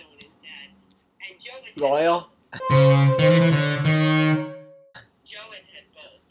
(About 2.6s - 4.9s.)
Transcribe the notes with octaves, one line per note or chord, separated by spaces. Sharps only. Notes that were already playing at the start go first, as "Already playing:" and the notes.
Already playing: C5
C#3
D#3 C5
E3
E3
D3 C#5
D#3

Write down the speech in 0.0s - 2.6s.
Loyal?